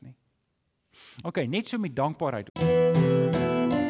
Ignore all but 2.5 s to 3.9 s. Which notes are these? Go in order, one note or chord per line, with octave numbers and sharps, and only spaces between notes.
E3 B3 E4
C3 E3 A3 E4
B2 A3 E4
D4 F4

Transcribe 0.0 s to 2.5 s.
nie. OK, net so met dankbaarheid